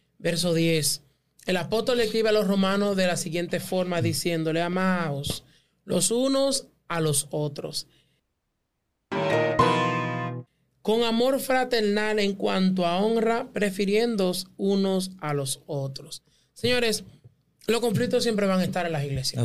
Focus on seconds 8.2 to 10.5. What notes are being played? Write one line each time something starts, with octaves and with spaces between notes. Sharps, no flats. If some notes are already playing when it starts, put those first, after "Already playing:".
A2 D#3 G3
A#2 D#4 A#4 A#6
B2 E3 F3 D#4 A#4 B4 B5 C6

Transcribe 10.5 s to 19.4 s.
con amor fraternal en cuanto a honra, prefiriéndoos unos a los otros. Señores, los conflictos siempre van a estar en las iglesias.